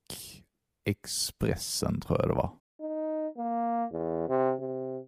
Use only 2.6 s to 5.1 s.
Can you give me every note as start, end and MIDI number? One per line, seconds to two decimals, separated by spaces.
2.80 3.28 63
3.37 3.84 58
3.91 4.24 40
4.29 4.54 48
4.60 4.99 48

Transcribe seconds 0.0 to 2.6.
Expressen tror jag det var.